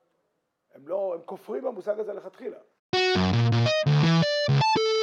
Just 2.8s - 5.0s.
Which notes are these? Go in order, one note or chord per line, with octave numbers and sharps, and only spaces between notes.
F#4
F#2
A#2
A#2
D#5
D2
E3
D5
C#2
A5
A4